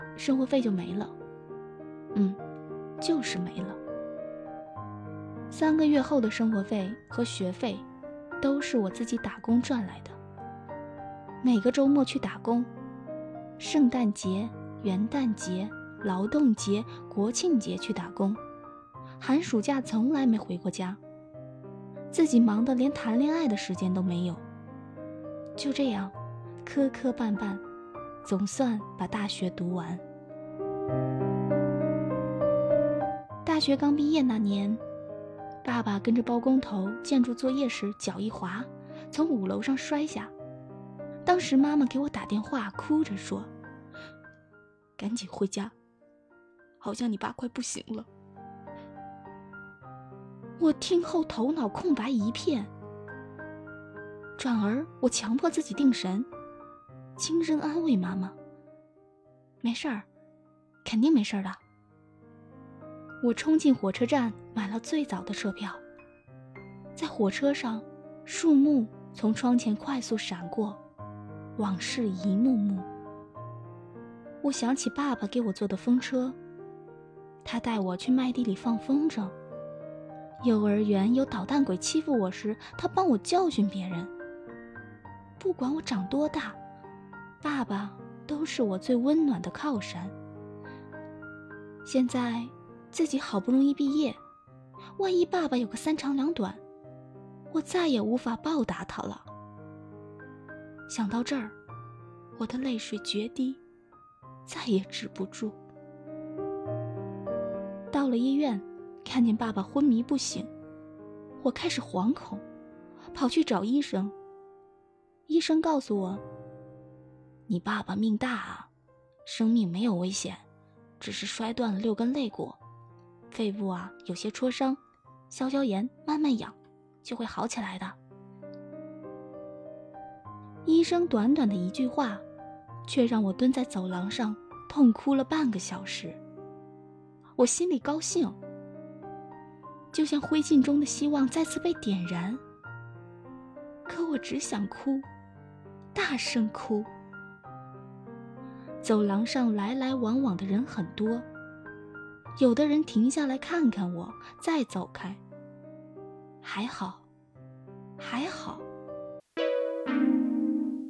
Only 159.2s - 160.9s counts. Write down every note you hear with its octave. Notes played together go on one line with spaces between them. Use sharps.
E4 B4 C#5 D#5
A#3 C4 D4 D#4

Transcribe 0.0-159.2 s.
生活费就没了，嗯，就是没了。三个月后的生活费和学费，都是我自己打工赚来的。每个周末去打工，圣诞节、元旦节、劳动节、国庆节去打工，寒暑假从来没回过家，自己忙得连谈恋爱的时间都没有。就这样，磕磕绊绊，总算把大学读完。大学刚毕业那年。爸爸跟着包工头建筑作业时脚一滑，从五楼上摔下。当时妈妈给我打电话，哭着说：“赶紧回家，好像你爸快不行了。”我听后头脑空白一片，转而我强迫自己定神，轻声安慰妈妈：“没事儿，肯定没事儿的。”我冲进火车站，买了最早的车票。在火车上，树木从窗前快速闪过，往事一幕幕。我想起爸爸给我坐的风车，他带我去麦地里放风筝。幼儿园有捣蛋鬼欺负我时，他帮我教训别人。不管我长多大，爸爸都是我最温暖的靠山。现在自己好不容易毕业，万一爸爸有个三长两短，我再也无法报答他了。想到这儿，我的泪水决堤，再也止不住。到了医院。看见爸爸昏迷不醒，我开始惶恐，跑去找医生。医生告诉我：“你爸爸命大啊，生命没有危险，只是摔断了六根肋骨，肺部啊有些挫伤，消消炎，慢慢养，就会好起来的。”医生短短的一句话，却让我蹲在走廊上痛哭了半个小时。我心里高兴。就像灰烬中的希望再次被点燃，可我只想哭，大声哭。走廊上来来往往的人很多，有的人停下来看看我，再走开。还好，还好，